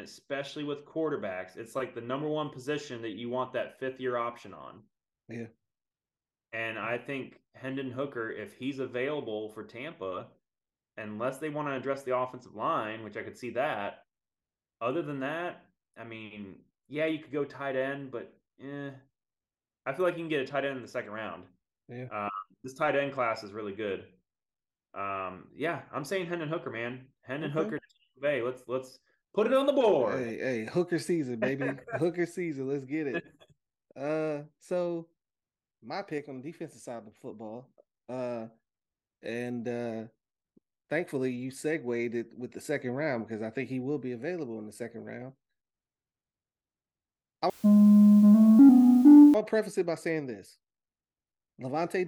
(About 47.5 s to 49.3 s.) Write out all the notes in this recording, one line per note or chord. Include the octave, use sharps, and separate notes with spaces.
G#3
G#3
A3
C#4
B3
D4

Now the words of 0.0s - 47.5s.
especially with quarterbacks, it's like the number one position that you want that fifth year option on. Yeah. And I think Hendon Hooker, if he's available for Tampa, unless they want to address the offensive line, which I could see that. Other than that, I mean, yeah, you could go tight end, but eh, I feel like you can get a tight end in the second round. Yeah. Uh, this tight end class is really good. Um, yeah, I'm saying Hendon Hooker, man. Hendon Okay. Hooker, Bay. Let's let's put it on the board. Hey, hey, Hooker season, baby. Hooker season. Let's get it. Uh, so my pick on the defensive side of the football. Uh, and uh, thankfully, you segued it with the second round because I think he will be available in the second round. I'm